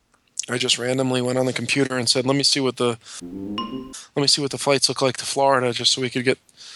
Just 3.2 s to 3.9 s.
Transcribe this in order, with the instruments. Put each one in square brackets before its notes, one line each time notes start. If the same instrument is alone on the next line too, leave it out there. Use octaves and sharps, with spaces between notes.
[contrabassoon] F2
G2
G#2
[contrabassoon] A#2 [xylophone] C6
[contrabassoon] C3